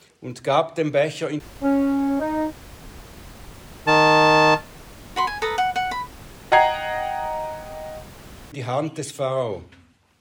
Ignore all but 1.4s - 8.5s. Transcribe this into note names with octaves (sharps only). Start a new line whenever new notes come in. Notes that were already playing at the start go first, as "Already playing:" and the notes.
C#4
D#4
D#3 A5
F#4 B5 C6
G#5
A4 B4 A#5 D#6
F#5
F#5
B5
D#5 F#5 G5 A#5 G#6 C7